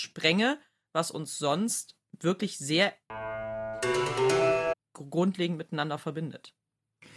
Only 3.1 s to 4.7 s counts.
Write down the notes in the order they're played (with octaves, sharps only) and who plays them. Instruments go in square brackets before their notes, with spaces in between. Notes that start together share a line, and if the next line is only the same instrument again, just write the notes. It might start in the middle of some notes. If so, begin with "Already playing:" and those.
Already playing: [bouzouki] A2
B2
D3
D3
C3
E3